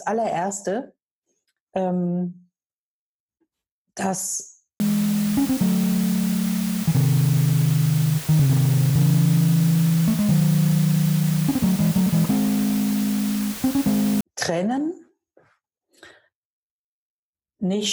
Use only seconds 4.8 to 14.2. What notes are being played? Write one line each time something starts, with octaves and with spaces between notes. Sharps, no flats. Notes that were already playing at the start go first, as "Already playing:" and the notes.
Already playing: E3 G#3
C#4
C4
F#3 A3
E3
C3 D#3
D#3
C#3
C3 D#3
C#3 E3
A3
G#3
D#3 F#3
C#4
C4
F#3 A3
E3 G#3
F#3 A3
A3
E3 G#3
G#3 C4
C4
C#4
G#3 C4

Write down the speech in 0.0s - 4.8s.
allererste, ähm, das